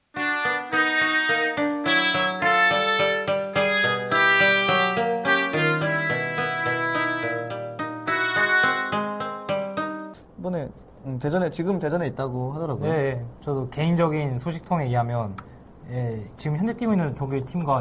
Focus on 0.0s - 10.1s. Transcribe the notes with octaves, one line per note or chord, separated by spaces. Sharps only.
D4 F#4
B3
B3 D#4
F#4
A#3
D4
F#3 E4
F#3
F4 A4
G3
G3
G3
G3 G#4
B2
E4 G4
G3
F#3
A#3
C#4 G4
D#3 F4
G3 E4
B2
B3
B2
D#4
A#2
G3
D#4
E4 F#4
G#3
C4
G#3
C4
G3
D#4